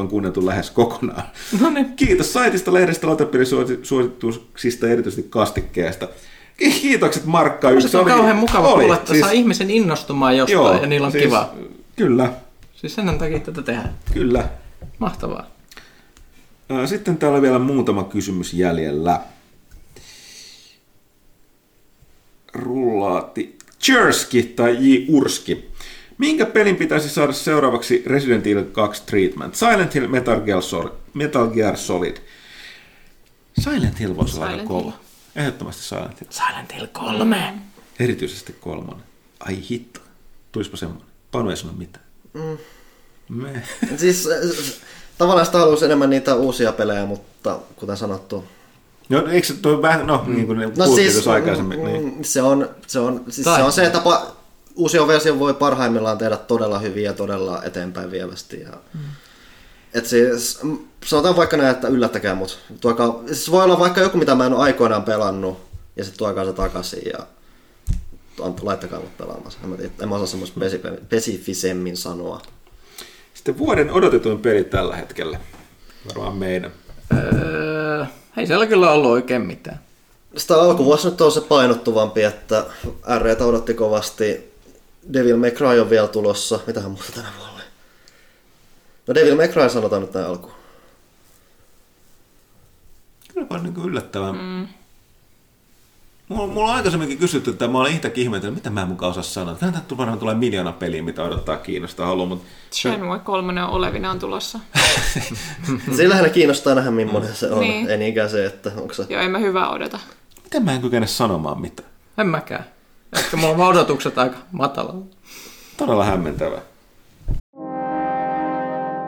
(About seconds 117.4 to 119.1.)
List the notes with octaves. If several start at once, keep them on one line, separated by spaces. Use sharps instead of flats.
F2 D#3 G3 C4 D#4